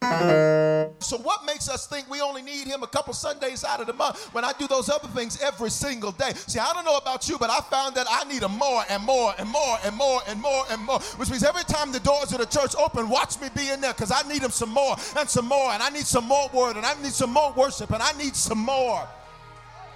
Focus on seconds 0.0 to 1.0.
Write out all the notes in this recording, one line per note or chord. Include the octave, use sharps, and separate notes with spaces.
B3
E3
F3
D#3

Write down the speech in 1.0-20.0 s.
So, what makes us think we only need Him a couple Sundays out of the month when I do those other things every single day? See, I don't know about you, but I found that I need Him more and more and more and more and more and more, which means every time the doors of the church open, watch me be in there because I need Him some more and some more, and I need some more word, and I need some more worship, and I need some more.